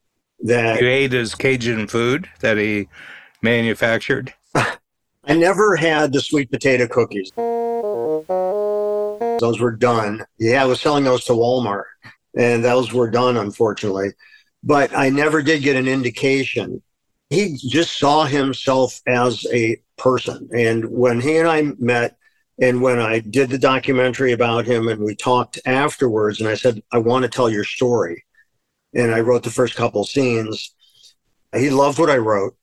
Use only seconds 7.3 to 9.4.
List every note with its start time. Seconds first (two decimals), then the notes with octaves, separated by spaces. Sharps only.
7.37 A#3
7.83 G#3
7.94 A#2
8.06 D#3
8.29 F#3
8.52 G#3
9.21 A#3